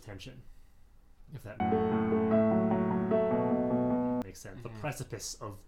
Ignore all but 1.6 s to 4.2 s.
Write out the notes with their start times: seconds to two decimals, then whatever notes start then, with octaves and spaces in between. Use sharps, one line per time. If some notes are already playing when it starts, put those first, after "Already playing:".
Already playing: F#2 A2 F#5
1.72 A3
1.91 A2
2.12 A3
2.31 A2 E5
2.51 F#3
2.71 F#3
2.91 F#3
3.11 A3 E5
3.31 B2
3.51 B2
3.71 B2
3.90 B2